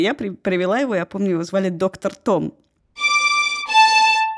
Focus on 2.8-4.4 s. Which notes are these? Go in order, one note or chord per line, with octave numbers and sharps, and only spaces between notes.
D6
A5